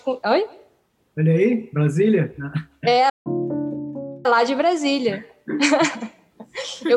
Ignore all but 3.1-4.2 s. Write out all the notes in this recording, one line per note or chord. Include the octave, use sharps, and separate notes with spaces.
C#3 F3 A3 C#4 D#4 F4
D4 E4
D4
C#4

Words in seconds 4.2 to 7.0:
lá de Brasília. eu